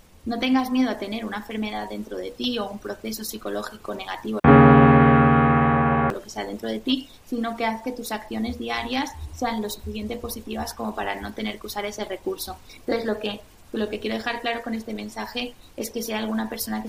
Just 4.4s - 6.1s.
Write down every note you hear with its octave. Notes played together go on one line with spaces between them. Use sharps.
D#2 C#3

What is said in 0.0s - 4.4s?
no tengas miedo a tener una enfermedad dentro de ti o un proceso psicológico negativo,